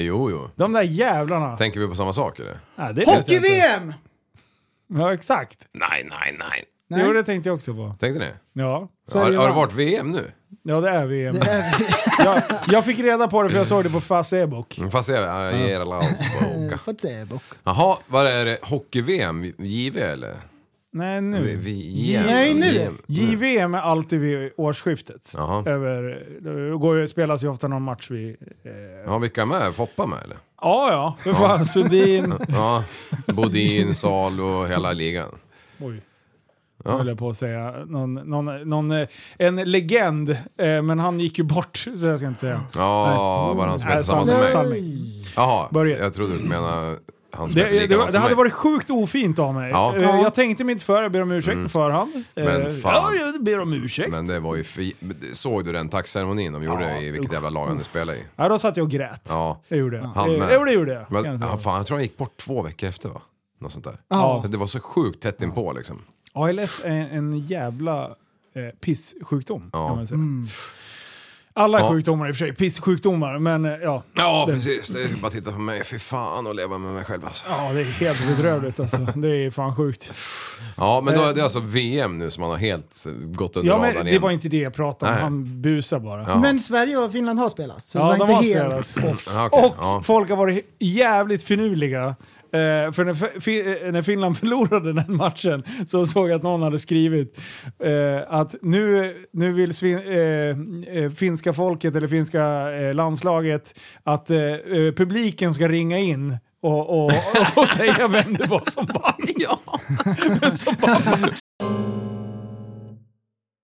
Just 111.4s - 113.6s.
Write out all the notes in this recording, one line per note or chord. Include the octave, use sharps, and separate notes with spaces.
C2 A2 G#3 G4 C6